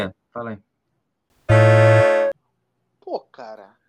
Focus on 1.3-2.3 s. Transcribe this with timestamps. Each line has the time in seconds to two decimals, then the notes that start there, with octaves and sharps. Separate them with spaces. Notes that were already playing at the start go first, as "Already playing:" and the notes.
1.50 A2 A3 D#4 F4 C#5